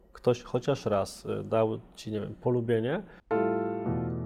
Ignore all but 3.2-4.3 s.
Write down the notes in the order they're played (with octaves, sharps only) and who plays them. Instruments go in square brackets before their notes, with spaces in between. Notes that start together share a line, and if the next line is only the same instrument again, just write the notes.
[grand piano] A2 G3 F4 A4
E2 B2 A3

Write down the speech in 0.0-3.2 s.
ktoś chociaż raz y, dał Ci, nie wiem, polubienie